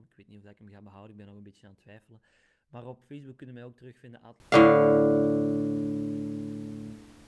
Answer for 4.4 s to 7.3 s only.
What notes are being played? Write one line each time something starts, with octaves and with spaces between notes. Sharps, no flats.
A2 D3 F5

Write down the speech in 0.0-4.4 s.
Ik weet niet of ik hem ga behouden, ik ben nog een beetje aan het twijfelen. Maar op Facebook kunnen mij ook terugvinden, at.